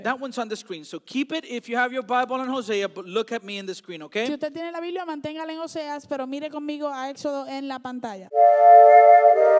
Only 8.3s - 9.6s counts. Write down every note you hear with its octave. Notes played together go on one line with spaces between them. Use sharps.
A4 D5 F5
G4 A#4 D#5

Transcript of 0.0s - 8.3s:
That one's on the screen. So keep it if you have your Bible on Hosea, but look at me in the screen, Si okay? usted tiene la Biblia, manténgala en Oseas, pero mire conmigo a Éxodo en la pantalla.